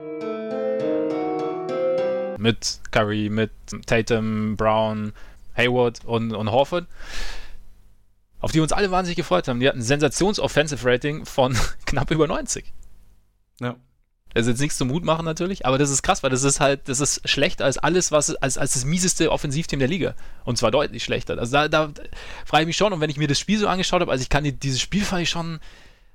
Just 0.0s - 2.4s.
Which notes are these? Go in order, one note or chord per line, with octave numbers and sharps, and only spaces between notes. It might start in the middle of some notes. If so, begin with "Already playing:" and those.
Already playing: D#3 E4
A3
C4
D#3
E3 F#4
E3
C4
G3